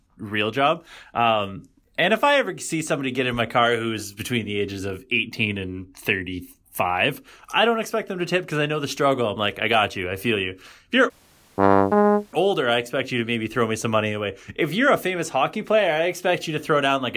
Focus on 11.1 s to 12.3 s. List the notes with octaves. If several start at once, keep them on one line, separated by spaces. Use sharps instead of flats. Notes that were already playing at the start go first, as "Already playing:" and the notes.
G2
G#3